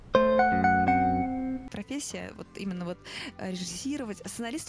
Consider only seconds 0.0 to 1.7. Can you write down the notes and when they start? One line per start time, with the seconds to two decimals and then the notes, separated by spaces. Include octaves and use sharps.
0.15 A3 C5
0.39 F#5
0.52 F#2
0.64 F#5
0.87 C4 F#5